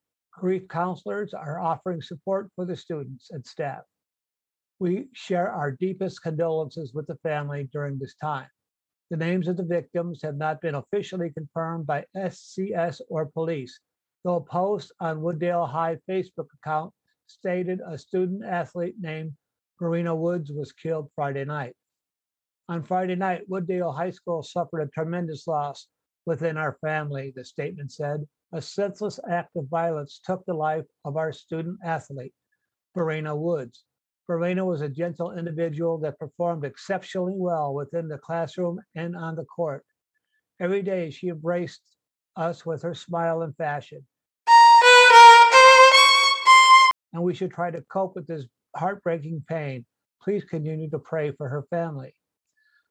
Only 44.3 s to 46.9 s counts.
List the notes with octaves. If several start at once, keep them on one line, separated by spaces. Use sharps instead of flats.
A#5
B4
A#4
C5
C#6
C6